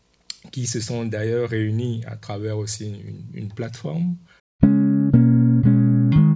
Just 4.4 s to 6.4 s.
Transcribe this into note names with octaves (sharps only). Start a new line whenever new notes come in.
C#3 G#3 C#4
B2 A#3 C#4
B2 G#3 C#4
D#3 G#3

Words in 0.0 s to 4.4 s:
qui se sont d'ailleurs réunis à travers aussi une, plateforme